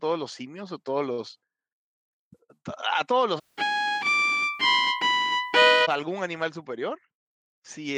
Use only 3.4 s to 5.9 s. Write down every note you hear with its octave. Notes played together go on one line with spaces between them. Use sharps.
G#5
D6
B5 C6
B5
B4 D#5